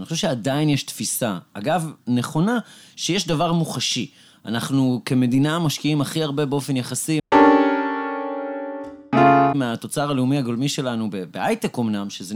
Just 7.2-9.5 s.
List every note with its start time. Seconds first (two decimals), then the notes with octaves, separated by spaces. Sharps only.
7.32 C#4 D4 G4 A4 A#4 C#5
9.13 C#3 A3 F4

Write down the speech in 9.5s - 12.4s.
מהתוצר הלאומי הגולמי שלנו בהייטק אמנם, שזה